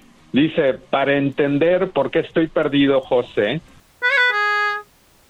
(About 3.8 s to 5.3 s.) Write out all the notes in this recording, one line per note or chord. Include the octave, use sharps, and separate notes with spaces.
B4
C#5
B4
G#4